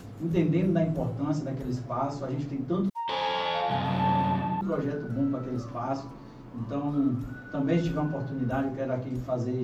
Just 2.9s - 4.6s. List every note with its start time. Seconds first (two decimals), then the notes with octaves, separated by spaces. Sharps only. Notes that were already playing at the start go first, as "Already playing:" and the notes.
2.95 A#5
3.09 A4 C5 G#5
3.53 F5
3.70 C2 F#2 G#5
3.83 A5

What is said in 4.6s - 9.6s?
projeto bom para aquele espaço então, também se tiver uma oportunidade, eu quero aqui fazer